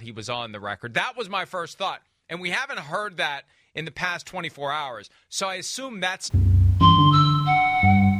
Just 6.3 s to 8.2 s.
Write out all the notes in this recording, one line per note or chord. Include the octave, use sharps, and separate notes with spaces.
C2 F#2
G2 E3 C#4 C6
D3 D4
E6
F#5
G2